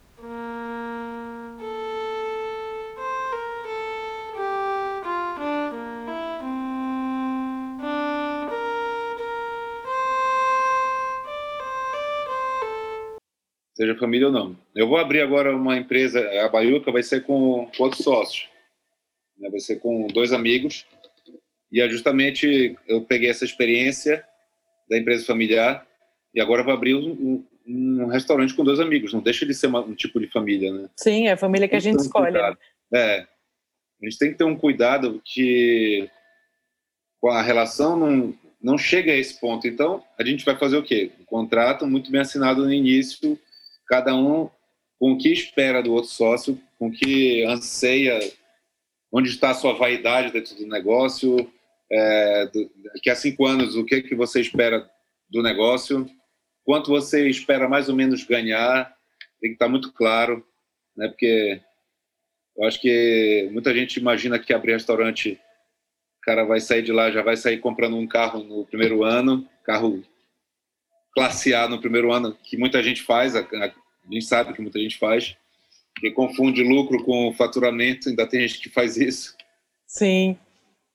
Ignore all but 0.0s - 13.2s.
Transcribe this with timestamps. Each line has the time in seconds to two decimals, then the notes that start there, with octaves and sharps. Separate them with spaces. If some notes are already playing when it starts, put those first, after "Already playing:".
0.22 A#3
1.61 A4
2.98 C5
3.32 A#4
3.67 A4
4.35 G4
5.04 F4
5.39 D4
5.74 A#3
6.07 E4
6.42 C4
7.80 D4
8.49 A#4
9.19 A#4
9.87 C5
11.25 D5
11.60 C5
11.93 D5
12.28 C5
12.62 A4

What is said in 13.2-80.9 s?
Seja família ou não. Eu vou abrir agora uma empresa, a Baiuca vai ser com, com outros sócios. Né? Vai ser com dois amigos. E é justamente eu peguei essa experiência da empresa familiar e agora vai abrir um, um, um, restaurante com dois amigos. Não deixa de ser uma, um tipo de família, né? Sim, é a família que a gente escolhe. Um é, a gente tem que ter um cuidado que a relação não, não chega a esse ponto. Então, a gente vai fazer o quê? Um contrato muito bem assinado no início, cada um com o que espera do outro sócio, com o que anseia, onde está a sua vaidade dentro do negócio, é, daqui a cinco anos, o que, que você espera do negócio, quanto você espera mais ou menos ganhar, tem que estar muito claro, né? Porque eu acho que muita gente imagina que abrir restaurante, o cara vai sair de lá, já vai sair comprando um carro no primeiro ano, carro classe A no primeiro ano, que muita gente faz, a, gente sabe que muita gente faz, que confunde lucro com faturamento, ainda tem gente que faz isso. Sim.